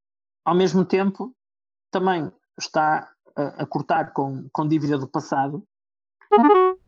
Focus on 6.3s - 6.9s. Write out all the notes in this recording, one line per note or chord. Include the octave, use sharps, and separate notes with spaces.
G#4
A#3
D4
G#4
F#4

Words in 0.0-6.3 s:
ao mesmo tempo, também está a, a cortar com, com dívida do passado,